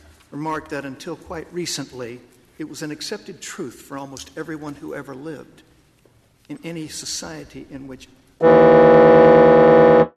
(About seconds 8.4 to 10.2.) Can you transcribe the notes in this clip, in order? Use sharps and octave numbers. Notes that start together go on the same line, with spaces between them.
D#2 E3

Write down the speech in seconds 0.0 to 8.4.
remarked that until quite recently, it was an accepted truth for almost everyone who ever lived in any society in which